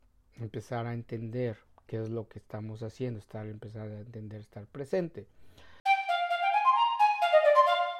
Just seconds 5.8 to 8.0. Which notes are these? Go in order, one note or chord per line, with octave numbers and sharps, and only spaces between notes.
G5
F5
F5
G5
G#5
C6
A#5
G#5
F5
D#5
D5
C6
F5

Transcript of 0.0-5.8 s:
empezar a entender qué es lo que estamos haciendo, estar, empezar a entender, estar presente.